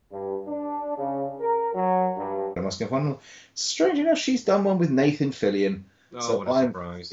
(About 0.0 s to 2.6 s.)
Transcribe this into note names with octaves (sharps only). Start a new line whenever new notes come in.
G2
D4
C#3
A#4
F#3
G2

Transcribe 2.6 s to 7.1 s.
I must go find. one. Strange enough, she's done one with Nathan Fillion, Oh, So what a I'm- surprise.